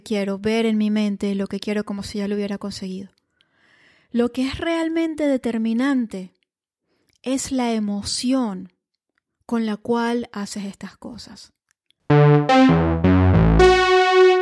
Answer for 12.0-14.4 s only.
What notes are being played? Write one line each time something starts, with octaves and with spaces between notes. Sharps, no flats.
D3
C4
E2
F#2
A1
F#4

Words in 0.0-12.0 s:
quiero, ver en mi mente lo que quiero como si ya lo hubiera conseguido. Lo que es realmente determinante es la emoción con la cual haces estas cosas.